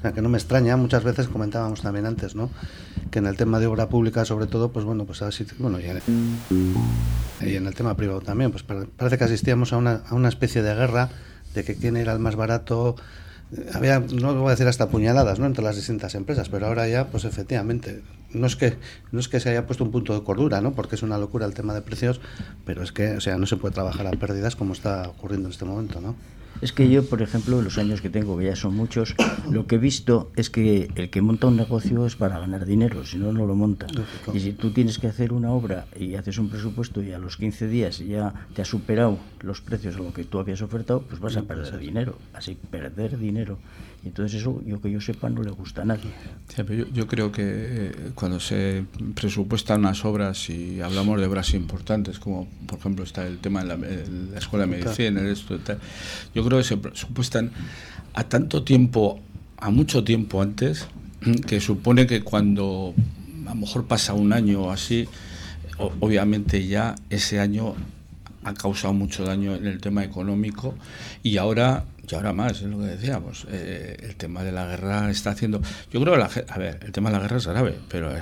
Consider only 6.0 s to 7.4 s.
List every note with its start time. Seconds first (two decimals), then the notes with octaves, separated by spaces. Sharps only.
6.08 A#2
6.51 F#2
6.76 A#1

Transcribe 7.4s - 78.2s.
en, el tema privado también, pues parece que asistíamos a una, a una especie de guerra de que quién era el más barato, había, no voy a decir hasta puñaladas, ¿no? entre las distintas empresas, pero ahora ya, pues efectivamente, no es que no es que se haya puesto un punto de cordura, ¿no? Porque es una locura el tema de precios, pero es que, o sea, no se puede trabajar a pérdidas como está ocurriendo en este momento, ¿no? Es que yo, por ejemplo, los años que tengo, que ya son muchos, lo que he visto es que el que monta un negocio es para ganar dinero, si no, no lo monta. Y si tú tienes que hacer una obra y haces un presupuesto y a los 15 días ya te ha superado los precios a lo que tú habías ofertado, pues vas a perder dinero. Así, perder dinero. Y entonces eso, yo que yo sepa, no le gusta a nadie. yo, creo que eh, cuando se presupuestan unas obras y hablamos de obras importantes, como por ejemplo está el tema de la, Escuela de Medicina, esto, tal, yo creo que se presupuestan a tanto tiempo, a mucho tiempo antes, que supone que cuando a lo mejor pasa un año o así, obviamente ya ese año ha causado mucho daño en el tema económico y ahora y ahora más, es lo que decíamos. Eh, el tema de la guerra está haciendo. Yo creo que la A ver, el tema de la guerra es grave, pero hay